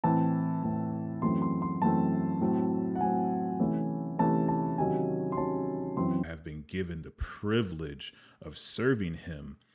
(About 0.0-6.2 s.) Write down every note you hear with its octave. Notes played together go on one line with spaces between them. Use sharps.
A2 E3 C4 A5
A2 E3 C4
F#2 E3 A3 C4 C6
C6
C6
F#2 E3 A3 C4 A5
A2 F#3 C4
F#5
A2 F#3 C4 G#5
C3 E3 A3 C#4
C3 E3 A3 C#4 A5
A5
C3 D#3 F#3 C#4 G#5
C6
C3 D#3 F#3 C#4 A5
F#2 E3 C4 C6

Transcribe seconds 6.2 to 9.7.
have been given the privilege of serving Him